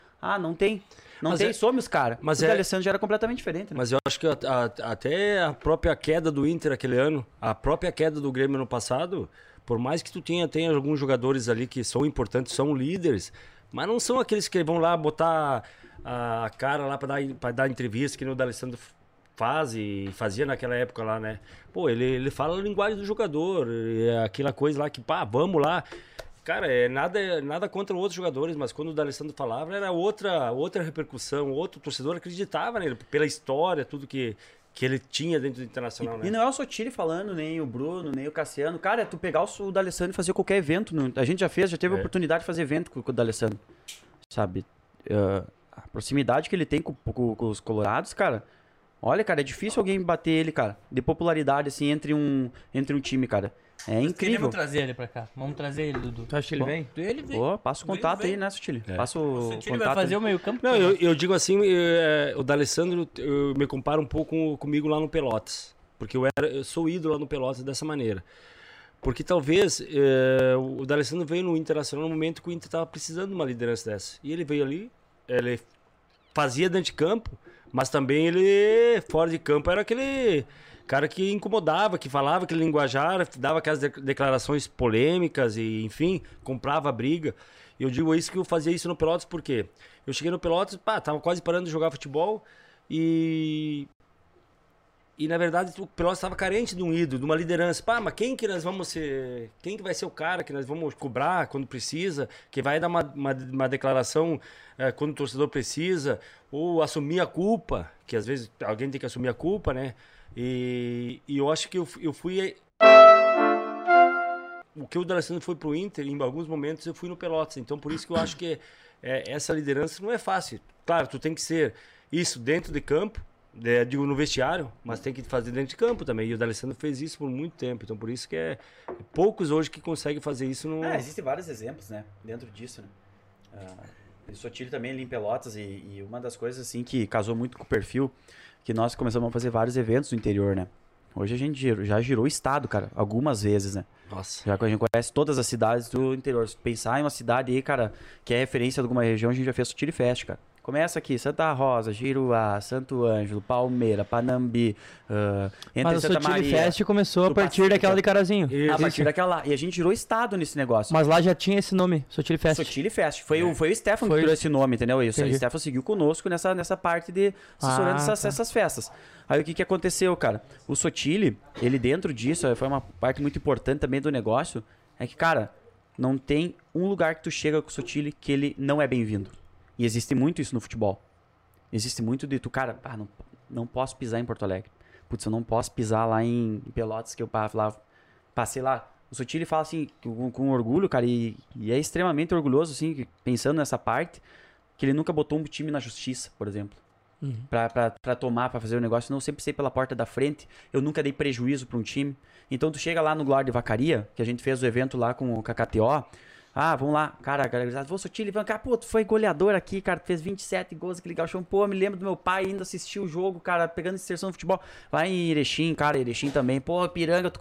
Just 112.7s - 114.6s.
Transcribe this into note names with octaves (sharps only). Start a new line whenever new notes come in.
A3 C4 G4 E5
A3 D4 F4
C4 F4 F5